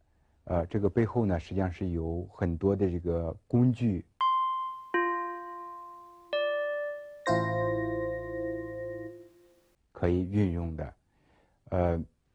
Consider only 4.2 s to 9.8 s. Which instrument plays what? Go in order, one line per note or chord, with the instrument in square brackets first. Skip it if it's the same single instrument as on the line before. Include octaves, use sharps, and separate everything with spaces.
[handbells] C6
F4
D5
[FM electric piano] A1 E4 F4 C5 A#6